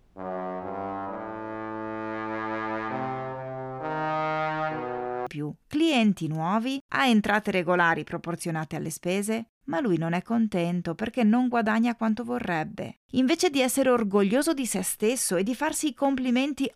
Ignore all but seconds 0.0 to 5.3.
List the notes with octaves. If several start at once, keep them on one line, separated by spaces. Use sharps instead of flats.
F#2
G2
A2
C3
C3
D#3
B2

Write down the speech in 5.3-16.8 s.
più, clienti nuovi, ha entrate regolari proporzionate alle spese, ma lui non è contento perché non guadagna quanto vorrebbe. Invece di essere orgoglioso di se stesso e di farsi i complimenti